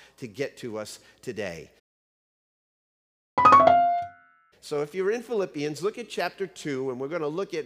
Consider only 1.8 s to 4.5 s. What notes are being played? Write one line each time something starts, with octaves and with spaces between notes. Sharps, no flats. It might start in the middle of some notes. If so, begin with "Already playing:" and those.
B5
D#6
C#6
E5
F5